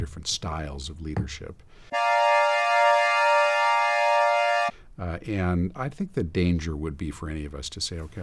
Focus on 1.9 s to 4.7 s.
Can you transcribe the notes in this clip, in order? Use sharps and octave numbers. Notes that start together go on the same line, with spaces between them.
D5 F5 G#5 A#5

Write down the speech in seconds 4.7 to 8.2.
Uh, and I think the danger would be for any of us to say, okay,